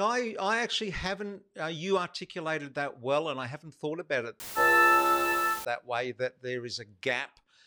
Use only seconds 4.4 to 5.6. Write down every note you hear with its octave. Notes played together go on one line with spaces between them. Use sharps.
C#2 A5 E6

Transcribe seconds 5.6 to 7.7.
that way that there is a gap